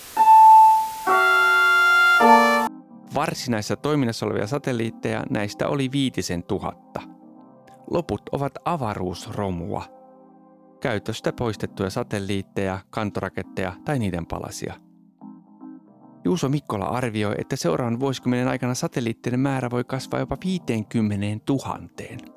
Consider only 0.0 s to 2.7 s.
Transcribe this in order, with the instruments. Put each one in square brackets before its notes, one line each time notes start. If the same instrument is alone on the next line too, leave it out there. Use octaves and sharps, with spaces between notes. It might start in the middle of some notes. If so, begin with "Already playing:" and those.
[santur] A5
[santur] F#4 E5 [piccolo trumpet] F5
[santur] A#3 A4 [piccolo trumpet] D5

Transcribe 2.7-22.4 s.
Varsinaisessa toiminnassa olevia satelliitteja näistä oli viitisen tuhatta. Loput ovat avaruusromua– käytöstä poistettuja satelliitteja, kantoraketteja tai niiden palasia. Juuso Mikkola arvioi, että seuraavan vuosikymmenen aikana satelliittien määrä voi kasvaa jopa 50 000.